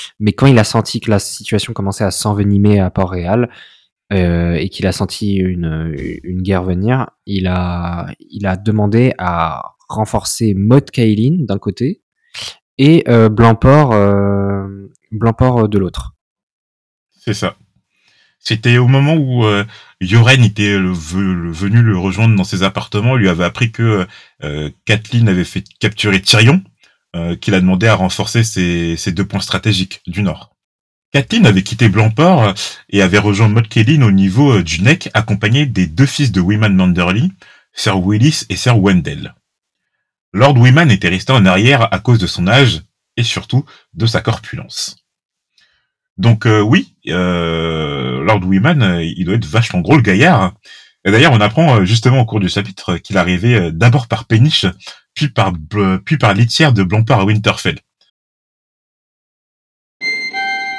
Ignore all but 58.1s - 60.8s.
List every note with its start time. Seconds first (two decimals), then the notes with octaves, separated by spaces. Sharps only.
60.02 C7
60.33 G5 C7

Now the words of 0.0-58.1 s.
mais quand il a senti que la situation commençait à s'envenimer à Port-Réal euh, et qu'il a senti une, une guerre venir, il a, il a demandé à renforcer Maud Kaelin d'un côté et euh, Blancport, euh, Blancport de l'autre. C'est ça. C'était au moment où euh, Yoren était venu le rejoindre dans ses appartements. Lui avait appris que euh, Kathleen avait fait capturer Tyrion, euh, qu'il a demandé à renforcer ses, deux points stratégiques du nord. Kathleen avait quitté Blancport et avait rejoint Maud au niveau du Neck, accompagné des deux fils de Wyman Manderly, Sir Willis et Sir Wendell. Lord Wyman était resté en arrière à cause de son âge et surtout de sa corpulence. Donc euh, oui, euh, Lord Wyman, euh, il doit être vachement gros le gaillard. Et d'ailleurs, on apprend justement au cours du chapitre qu'il arrivait d'abord par Péniche, puis par puis litière de Blancpain à Winterfell.